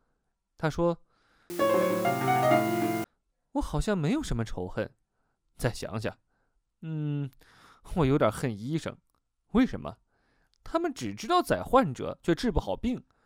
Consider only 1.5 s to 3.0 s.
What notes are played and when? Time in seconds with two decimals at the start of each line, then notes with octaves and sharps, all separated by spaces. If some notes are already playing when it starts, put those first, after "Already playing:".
Already playing: F3
1.59 A2 C#5
1.69 F#3 C5
1.81 C#5
1.90 A2
2.05 C3 F5
2.21 C3
2.28 F#5
2.36 C3
2.43 D#5
2.51 A2 F5
2.66 F3
2.82 A2